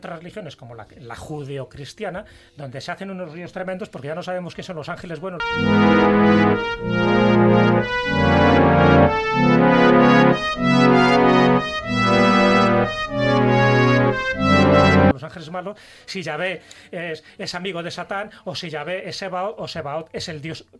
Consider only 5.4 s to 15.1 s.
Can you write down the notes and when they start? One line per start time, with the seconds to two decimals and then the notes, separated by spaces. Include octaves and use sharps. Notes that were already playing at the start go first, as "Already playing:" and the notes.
Already playing: A#4
5.51 G#2 E3 G#3 B3
6.15 B4
6.46 A#4
6.78 A#2 F3 G#3 A#4
7.40 A#4
7.72 B4
8.04 F2 D3 G3 A#3 C#4
8.67 A#4
8.99 A4
9.30 C#3 F3 G#3 B3
9.61 B4
9.94 C#5
10.25 D#5
10.56 C#3 F#3 B3 E5
10.87 F5
11.19 D#5
11.50 D#5
11.82 A#2 G3 B3 E5
12.76 D#5
13.08 B2 G#3 C#4 D5
13.40 C#5
14.03 C5
14.35 F#2 D3 G3 C4 E5
14.66 E5